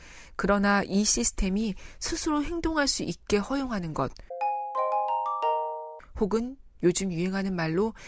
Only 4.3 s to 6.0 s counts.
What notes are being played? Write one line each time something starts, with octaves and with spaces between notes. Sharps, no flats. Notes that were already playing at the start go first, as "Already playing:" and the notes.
Already playing: C5 F5
G#5
C5 D#5 G5 C6
G#5
A#5
D6
A#4 D#5 G5 A#5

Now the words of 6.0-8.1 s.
혹은 요즘 유행하는 말로